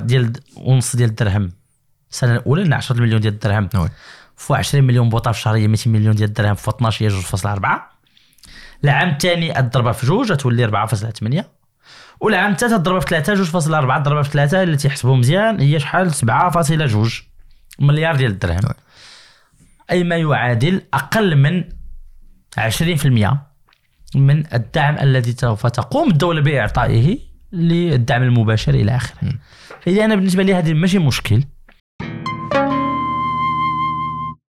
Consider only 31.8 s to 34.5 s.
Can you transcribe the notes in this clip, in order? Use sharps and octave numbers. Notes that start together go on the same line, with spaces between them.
D1 A#2 E3
C6
C#2 F#2 C#4 D5
D#2 B2 D#3 C6